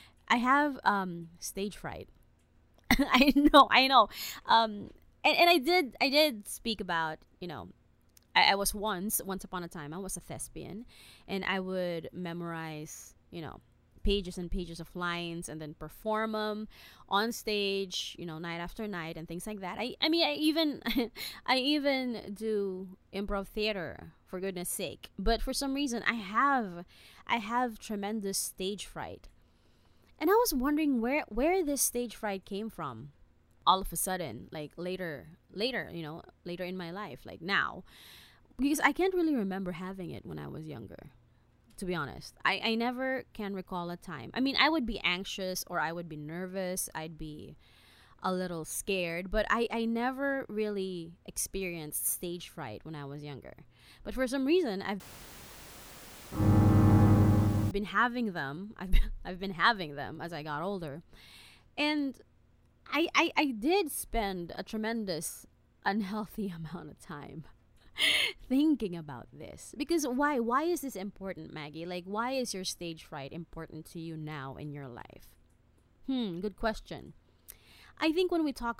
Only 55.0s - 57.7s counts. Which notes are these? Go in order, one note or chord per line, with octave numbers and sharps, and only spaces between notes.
F#1 G#2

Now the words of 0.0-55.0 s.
I have um stage fright. I know, I know. Um and, and I did I did speak about, you know, I, I was once once upon a time I was a thespian and I would memorize, you know, pages and pages of lines and then perform them on stage, you know, night after night and things like that. I, I mean, I even, I even do improv theater for goodness sake. But for some reason, I have, I have tremendous stage fright, and I was wondering where where this stage fright came from. All of a sudden, like later, later, you know, later in my life, like now, because I can't really remember having it when I was younger to be honest. I, I never can recall a time. I mean, I would be anxious or I would be nervous. I'd be a little scared, but I, I never really experienced stage fright when I was younger. But for some reason, I've